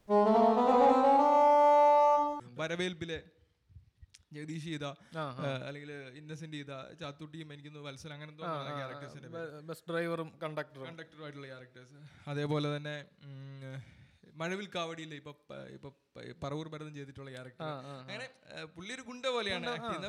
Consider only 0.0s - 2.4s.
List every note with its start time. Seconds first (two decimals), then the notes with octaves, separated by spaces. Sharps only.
0.09 G#3
0.25 A3
0.34 A#3
0.40 A3
0.56 B3
0.67 C4
0.71 B3
0.80 C#4
0.86 C4
1.02 C#4
1.18 D4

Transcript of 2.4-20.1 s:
വരവേൽപ്പിലെ ജഗദീഷ് ചെയ്ത അല്ലെങ്കിൽ ഇന്നസെന്റ് ചെയ്ത ചാത്തുട്ടിയും എനിക്ക് വത്സൽ അങ്ങനെ ക്യാരക്ടേഴ്സിന്റെ ബസ് ഡ്രൈവറും കണ്ടക്ടറും കണ്ടക്ടറും ആയിട്ടുള്ള ക്യാരക്ടേഴ്സ് അതേപോലെ തന്നെ മഴവിൽ കാവടിയിൽ ഇപ്പൊ ഇപ്പൊ പറവൂർ ഭരതം ചെയ്തിട്ടുള്ള ക്യാരക്ടർ അങ്ങനെ പുള്ളി ഒരു ഗുണ്ട പോലെയാണ് ആക്ട് ചെയ്യുന്നത്.